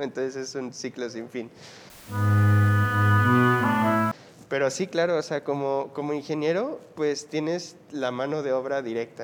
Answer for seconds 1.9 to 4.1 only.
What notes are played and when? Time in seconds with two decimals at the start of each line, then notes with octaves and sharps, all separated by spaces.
2.10 G#2 B3
2.87 G#2
3.25 B2
3.64 A2 D4
3.83 E4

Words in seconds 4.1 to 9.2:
Pero sí, claro, o sea, como, como ingeniero, pues tienes la mano de obra directa,